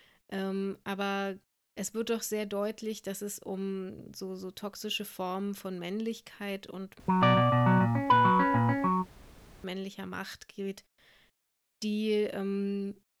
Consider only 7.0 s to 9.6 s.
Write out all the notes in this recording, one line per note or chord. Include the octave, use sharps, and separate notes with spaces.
F#3
B2 D5
B2
B2
F#3
A#2
C#4
A#2 B4
F#3
C#4
A#2
C#4
F#3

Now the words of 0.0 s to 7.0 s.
Ähm, aber es wird doch sehr deutlich, dass es um so, so toxische Formen von Männlichkeit und